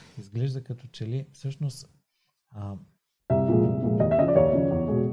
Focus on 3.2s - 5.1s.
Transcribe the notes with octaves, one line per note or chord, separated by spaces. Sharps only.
C2 E5
A#2 F3 G#3
C2
A#2 F3 G#3
D#2 D#5
E5
C#3 F3 D#5
D5
D#2 C#5
C#3 F3
E2
B2 G#3